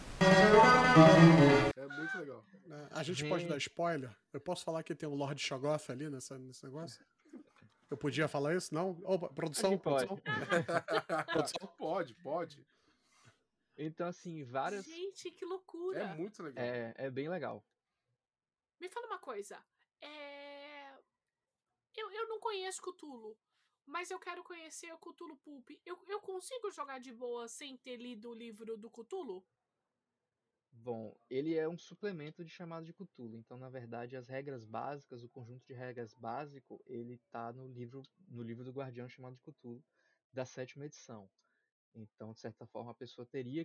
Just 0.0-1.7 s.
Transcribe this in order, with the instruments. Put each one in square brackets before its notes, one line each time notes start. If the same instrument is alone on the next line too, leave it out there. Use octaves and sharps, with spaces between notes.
[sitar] F#3
F#3
G#3
A3
B3
B3
B3
D#3
F#3
E3
D#3
C#3
B2